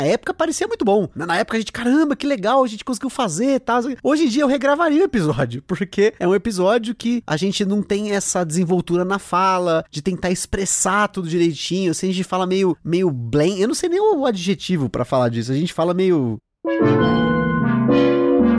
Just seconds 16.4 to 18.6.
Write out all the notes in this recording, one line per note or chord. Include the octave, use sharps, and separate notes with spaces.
E4 C#5
A2 C3 A3 D4 F4 A4
G1 C#2 E3 A#3 C6 F#6
C3 G#3 A#3
C#4 F4 B4 D5
D#2 G#3 A#3